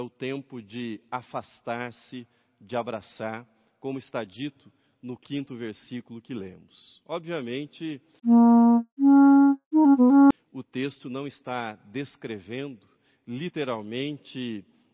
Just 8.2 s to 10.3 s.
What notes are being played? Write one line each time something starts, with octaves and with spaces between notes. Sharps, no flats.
A#3
C#4
D#4
C#4
B3
C#4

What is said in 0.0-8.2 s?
o tempo de afastar-se, de abraçar, como está dito no quinto versículo que lemos. Obviamente,